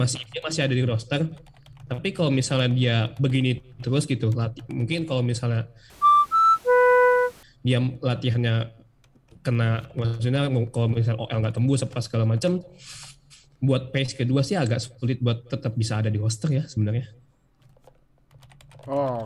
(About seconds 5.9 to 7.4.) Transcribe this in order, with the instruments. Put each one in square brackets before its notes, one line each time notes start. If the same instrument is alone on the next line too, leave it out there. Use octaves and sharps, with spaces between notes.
[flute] D6
E6
B4